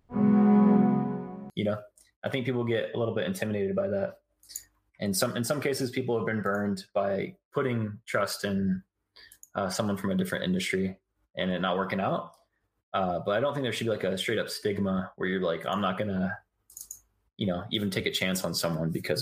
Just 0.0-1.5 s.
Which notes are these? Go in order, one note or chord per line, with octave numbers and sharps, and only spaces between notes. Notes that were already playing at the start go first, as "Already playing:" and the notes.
C#3 F#3 G#3 B3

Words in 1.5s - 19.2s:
You know, I think people get a little bit intimidated by that and some in some cases people have been burned by putting trust in uh, someone from a different industry and it not working out. Uh, but i don't think there should be like a straight up stigma where you're like i'm not gonna you know even take a chance on someone because